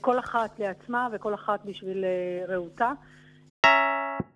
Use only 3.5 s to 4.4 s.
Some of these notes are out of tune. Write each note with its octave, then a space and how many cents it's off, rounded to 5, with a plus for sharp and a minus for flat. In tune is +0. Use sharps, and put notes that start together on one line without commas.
C#4 +0 E5 +5 A#5 +0